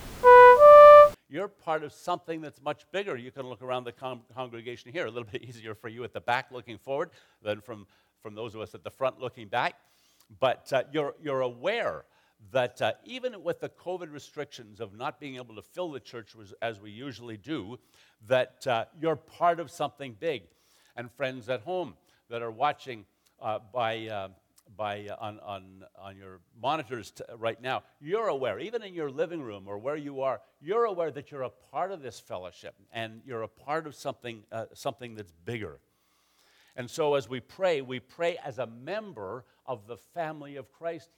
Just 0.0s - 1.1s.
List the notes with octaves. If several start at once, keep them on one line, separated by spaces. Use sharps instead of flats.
B4
D5